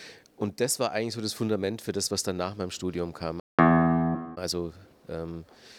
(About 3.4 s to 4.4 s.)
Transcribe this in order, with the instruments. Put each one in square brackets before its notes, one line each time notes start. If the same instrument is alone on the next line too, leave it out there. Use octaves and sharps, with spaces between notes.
[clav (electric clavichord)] E2